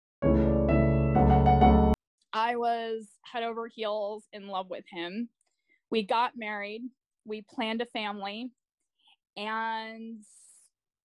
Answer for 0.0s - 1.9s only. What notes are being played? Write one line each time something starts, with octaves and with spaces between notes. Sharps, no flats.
C#2 C#3 E3 A3 C#5
D5
C#2 C#3 E3 A3 E5
C#2 C#3 F#3 A3 F#5
F#5
F#5
C#2 C#3 F#3 A3 F#5